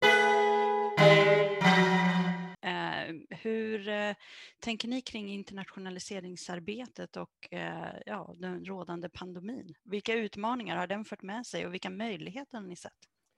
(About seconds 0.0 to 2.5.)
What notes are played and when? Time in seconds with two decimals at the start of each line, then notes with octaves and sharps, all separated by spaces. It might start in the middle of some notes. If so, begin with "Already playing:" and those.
0.02 A3 G#4 B4
0.97 D#3 G3 G#3
1.61 F3 F#3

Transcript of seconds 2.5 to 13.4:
Eh, hur eh, tänker ni kring internationaliseringsarbetet och ja, den rådande pandemin? Vilka utmaningar har den fört med sig och vilka möjligheter har ni sett?